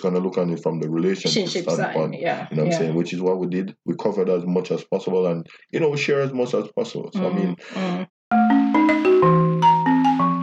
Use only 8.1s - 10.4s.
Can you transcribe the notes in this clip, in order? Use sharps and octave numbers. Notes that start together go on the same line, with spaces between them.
A3
C#4
D#4
D#5
F#4
E3
A#5
C4
G#5
F3